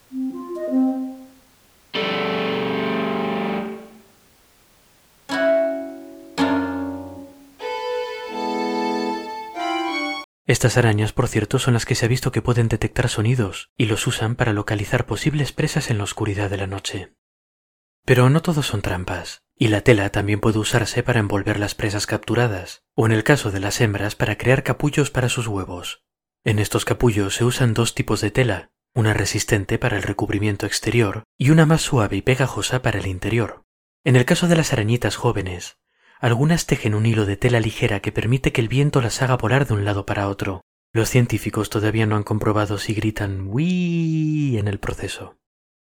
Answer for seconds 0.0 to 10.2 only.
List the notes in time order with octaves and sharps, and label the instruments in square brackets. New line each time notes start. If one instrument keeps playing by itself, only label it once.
[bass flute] C4
F4
D#5
C4
[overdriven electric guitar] G3 A3
[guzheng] C#4 E4 F#4
F#2 C#4 D4 F4
[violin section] A4 B4
[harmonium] G#3 B3 E4 [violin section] A4 A5
[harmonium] E4 F4 F5 [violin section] G5 B5
[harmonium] D4 [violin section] C#6